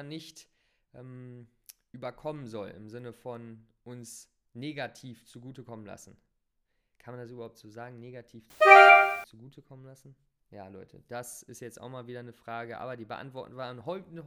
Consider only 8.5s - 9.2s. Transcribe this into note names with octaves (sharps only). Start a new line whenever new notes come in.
G4 D#5 F5 G5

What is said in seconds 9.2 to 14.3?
zugutekommen lassen? Ja, Leute, das ist jetzt auch mal wieder eine Frage, aber die beantworten wir im